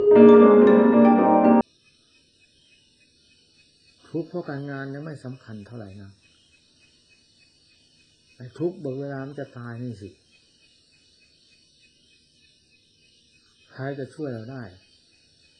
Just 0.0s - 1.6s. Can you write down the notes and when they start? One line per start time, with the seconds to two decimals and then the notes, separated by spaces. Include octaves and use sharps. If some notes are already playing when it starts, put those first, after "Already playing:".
Already playing: G#4
0.11 D#4
0.15 A#3 D4
0.29 A#3 D6
0.41 G#3 C4
0.62 C4
0.67 G3 A#3 D5
0.92 A#3 D4
1.05 D4 G5
1.18 C4 D#4
1.43 A#3 D4 G4